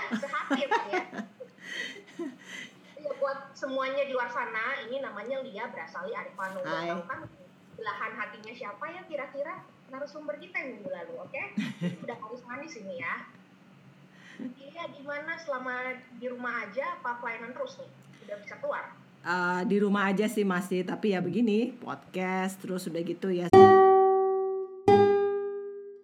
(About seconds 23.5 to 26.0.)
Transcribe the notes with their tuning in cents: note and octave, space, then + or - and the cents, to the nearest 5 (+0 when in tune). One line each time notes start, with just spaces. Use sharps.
G4 -40
G4 +45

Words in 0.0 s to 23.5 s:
sehati ya ya. Buat semuanya di luar sana, ini namanya Lia Brasali Arifano. Tahu kan belahan hatinya siapa ya kira-kira narasumber kita yang minggu lalu, oke? Udah harus manis ini ya. Iya, gimana selama di rumah aja apa pelayanan terus nih? Udah bisa keluar? Eh, di rumah aja sih masih, tapi ya begini, podcast, terus udah gitu ya